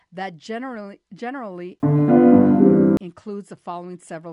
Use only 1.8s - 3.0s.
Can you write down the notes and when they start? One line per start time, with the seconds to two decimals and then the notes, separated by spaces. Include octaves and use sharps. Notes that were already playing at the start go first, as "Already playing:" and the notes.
1.83 D3
2.08 F3 B3 D4 F4
2.32 G2
2.57 E3 G3 C4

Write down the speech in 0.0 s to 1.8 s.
that generally, generally